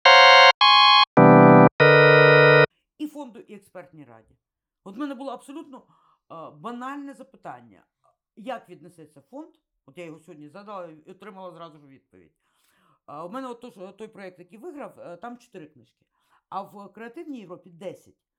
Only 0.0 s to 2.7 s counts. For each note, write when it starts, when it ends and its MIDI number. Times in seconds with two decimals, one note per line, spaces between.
0.05 0.50 72
0.05 0.50 73
0.05 0.50 77
0.05 0.50 78
0.05 0.50 82
0.05 0.50 84
0.61 1.03 80
0.61 1.03 84
0.61 1.03 85
1.17 1.67 48
1.17 1.67 52
1.17 1.67 55
1.17 1.67 59
1.17 1.67 62
1.80 2.64 50
1.80 2.64 70
1.80 2.64 71
1.80 2.64 75